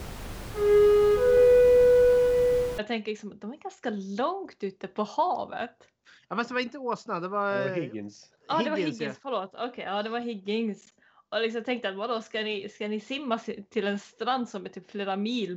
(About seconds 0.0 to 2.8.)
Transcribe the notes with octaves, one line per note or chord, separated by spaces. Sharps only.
G#4
B4